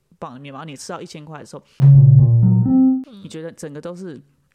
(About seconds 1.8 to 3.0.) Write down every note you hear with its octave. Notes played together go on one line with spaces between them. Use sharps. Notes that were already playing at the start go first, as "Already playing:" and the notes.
Already playing: C#3
A#2
A#2
F#3
C4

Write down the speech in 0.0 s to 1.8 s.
棒面包，你吃到一千块的时候，